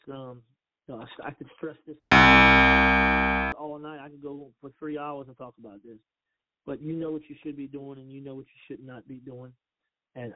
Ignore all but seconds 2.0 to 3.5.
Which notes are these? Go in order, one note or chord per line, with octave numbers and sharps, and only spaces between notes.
C2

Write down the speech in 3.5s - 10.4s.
all night. I could go for three hours and talk about this. But you know what you should be doing, and you know what you should not be doing. And